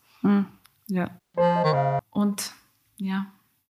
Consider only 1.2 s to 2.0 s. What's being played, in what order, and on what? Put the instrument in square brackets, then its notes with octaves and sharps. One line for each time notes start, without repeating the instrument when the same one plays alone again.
[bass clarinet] F3 [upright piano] C5
[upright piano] D#5
[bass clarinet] D#3
[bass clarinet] C#3 [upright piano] F5